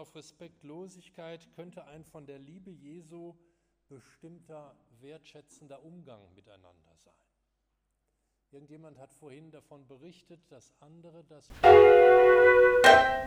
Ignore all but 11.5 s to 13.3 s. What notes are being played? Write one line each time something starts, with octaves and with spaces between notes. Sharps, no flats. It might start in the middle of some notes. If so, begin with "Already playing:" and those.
F#4 G#4 B4 F5 F#5
C4 E5 G5 A#6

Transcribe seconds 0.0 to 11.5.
auf Respektlosigkeit könnte ein von der Liebe Jesu bestimmter wertschätzender Umgang miteinander sein. Irgendjemand hat vorhin davon berichtet, dass andere das